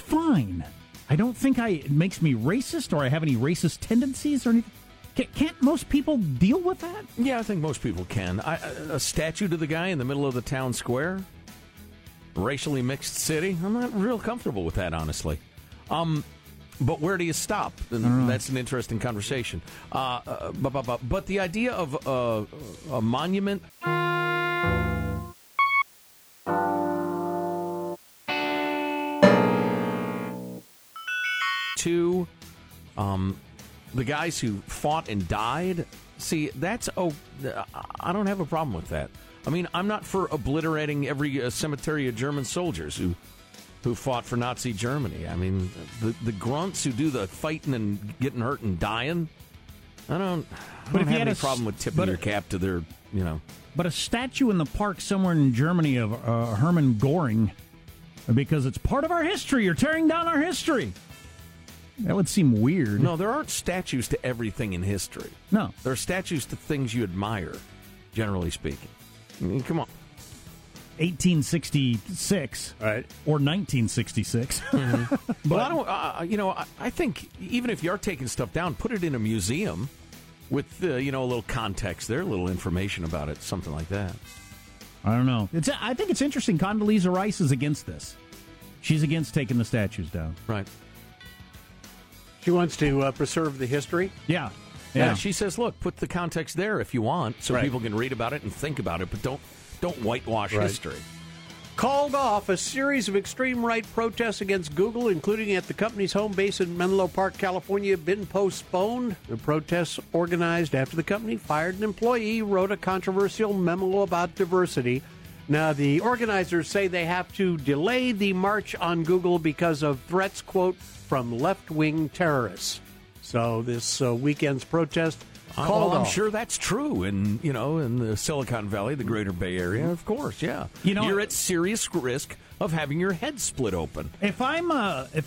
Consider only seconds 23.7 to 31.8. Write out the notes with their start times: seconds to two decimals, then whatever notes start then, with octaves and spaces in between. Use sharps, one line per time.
23.83 D#3 F4 F6
24.63 D2 G2 E3
25.59 C#6
26.46 G2 F3 D4
28.29 D4 F#4
29.23 B1 A2 G3 A#3 G#4 D5
30.96 E6
31.08 F#6 E7
31.24 F#6 C#7 D7 E7 F#7
31.40 C#6 E6 A#6 C7 C#7 G7
31.61 G7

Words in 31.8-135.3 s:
to um, the guys who fought and died, see, that's oh, I don't have a problem with that. I mean, I'm not for obliterating every uh, cemetery of German soldiers who who fought for Nazi Germany. I mean, the the grunts who do the fighting and getting hurt and dying. I don't. I But don't if you have had any a problem with tipping your cap to their, you know. But a statue in the park somewhere in Germany of uh, Hermann Goring, because it's part of our history. You're tearing down our history. That would seem weird. No, there aren't statues to everything in history. No. There are statues to things you admire, generally speaking. I mean, come on. 1866 Right. or 1966. But I don't. Uh, you know, I, I think even if you are taking stuff down, put it in a museum with uh, you know a little context there, a little information about it, something like that. I don't know. It's. I think it's interesting. Condoleezza Rice is against this. She's against taking the statues down. Right. She wants to uh, preserve the history. Yeah. Yeah. Yeah. She says, look, put the context there if you want, so Right. people can read about it and think about it, but don't Don't whitewash Right. history. called off a series of extreme right protests against Google, including at the company's home base in Menlo Park, California, have been postponed. The protests organized after the company fired an employee, wrote a controversial memo about diversity. Now, the organizers say they have to delay the march on Google because of threats, quote, from left wing terrorists. So, this uh, weekend's protest Uh, well, I'm off. sure that's true, in you know, in the Silicon Valley, the Greater Bay Area, of course. Yeah, You know- you're at serious risk of having your head split open. If I'm a if